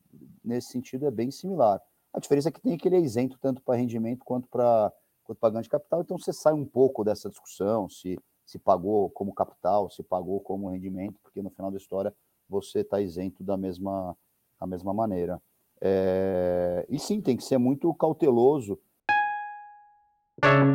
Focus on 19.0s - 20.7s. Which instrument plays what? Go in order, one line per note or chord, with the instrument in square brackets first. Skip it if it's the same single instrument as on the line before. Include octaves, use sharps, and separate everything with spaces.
[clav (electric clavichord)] G#5
[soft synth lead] C#3 [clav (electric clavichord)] D4 C#5 E5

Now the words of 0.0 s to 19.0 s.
Nesse sentido, é bem similar. A diferença é que tem aquele isento tanto para rendimento quanto para quanto pagante de capital, então você sai um pouco dessa discussão se se pagou como capital, se pagou como rendimento, porque no final da história você está isento da mesma, da mesma maneira. É, e sim, tem que ser muito cauteloso